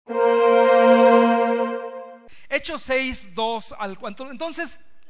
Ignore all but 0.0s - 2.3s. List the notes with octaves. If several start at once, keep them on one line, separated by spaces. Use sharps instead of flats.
A#3 C5